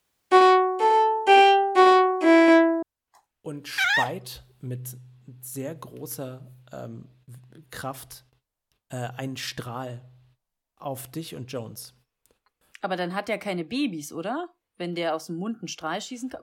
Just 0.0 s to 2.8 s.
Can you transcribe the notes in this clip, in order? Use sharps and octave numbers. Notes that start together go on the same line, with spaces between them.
F#4
A4
G4
F#4
E4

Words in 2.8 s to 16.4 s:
und speit mit sehr großer ähm, Kraft äh, einen Strahl auf dich und Jones. Aber dann hat er keine Babys, oder? Wenn der aus dem Mund einen Strahl schießen kann.